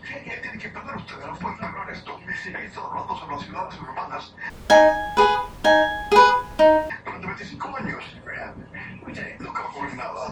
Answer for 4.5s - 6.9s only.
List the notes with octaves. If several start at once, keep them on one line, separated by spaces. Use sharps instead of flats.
D#4 G#5
G#4 B4
D#4 G#5
G#4 B4
D#4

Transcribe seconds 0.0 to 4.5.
¿Qué tienen que perder ustedes? No pueden perder esto. He estado hablando sobre las ciudades urbanas